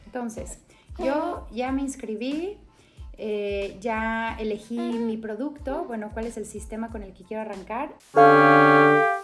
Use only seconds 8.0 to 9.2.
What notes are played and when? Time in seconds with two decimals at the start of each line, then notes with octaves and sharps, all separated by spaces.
8.16 D3 C#4 G4 A4 F5